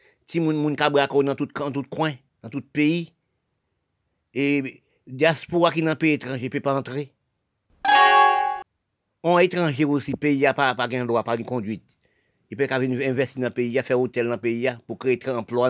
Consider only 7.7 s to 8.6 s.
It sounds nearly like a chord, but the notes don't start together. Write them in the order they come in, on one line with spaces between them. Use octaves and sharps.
G5 G#4 C#5 F#4